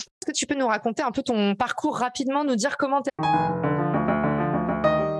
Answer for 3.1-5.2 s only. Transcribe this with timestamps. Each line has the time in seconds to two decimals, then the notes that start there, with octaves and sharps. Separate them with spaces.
3.19 D#3 G#5
3.33 F1
3.48 F1
3.63 D3
3.78 F3
3.94 D2
4.08 D2
4.23 D3
4.38 F3
4.53 D2
4.69 D2
4.84 D#3 D#5
4.99 G3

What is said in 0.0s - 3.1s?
Est-ce que tu peux nous raconter un peu ton parcours rapidement, nous dire comment tu